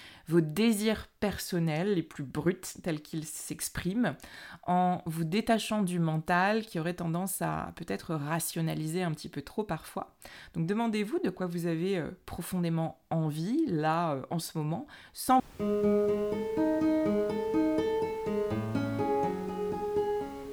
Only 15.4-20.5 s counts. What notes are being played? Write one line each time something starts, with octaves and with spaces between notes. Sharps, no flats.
G#3
G#3
G#3
A4
D#4
D#4
G#3
A4
D#4
A4
A4
G#3
A2
C#4
G#4
F#3
G#4
G#4
G#4
C#4